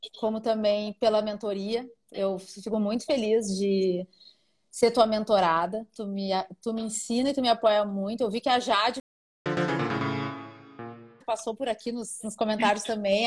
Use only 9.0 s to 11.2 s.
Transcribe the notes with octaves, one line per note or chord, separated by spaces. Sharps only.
D3 F3
D3 F3
C#3 E3
A#2 D3
A2 C#3
A2 C#3
A#2